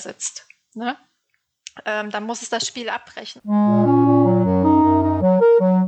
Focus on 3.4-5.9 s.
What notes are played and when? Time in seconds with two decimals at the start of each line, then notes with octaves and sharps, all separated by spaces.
3.47 G#3
3.66 A#2
3.86 C#4
4.05 A#2
4.25 F#3
4.45 F#2
4.63 D#4
4.83 F#2
5.02 D#4
5.22 F#3
5.41 A#4
5.60 F#3